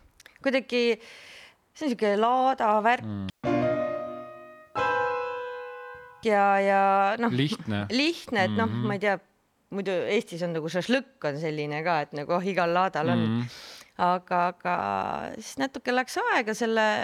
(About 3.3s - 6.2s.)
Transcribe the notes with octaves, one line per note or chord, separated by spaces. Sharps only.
B2 D4 F4
D#5
B4 C5 G#5 E6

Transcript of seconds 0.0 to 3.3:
kuidagi see on niisugune laada värk mm.